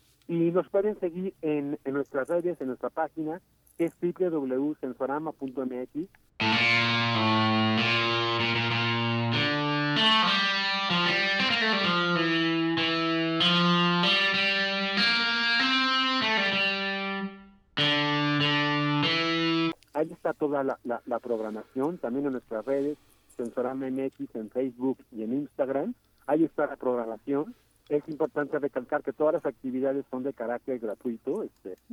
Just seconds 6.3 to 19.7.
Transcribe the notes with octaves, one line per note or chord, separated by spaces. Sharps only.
A2
A#2
A2
A#2
A#2
A#2
A#2
D3
A3
F3
G3
F3
G3
C4
A#3
A3
G3
F3
E3
E3
F3
G3
G3
A#3
C4
A3
G3
G3
D3
D3
E3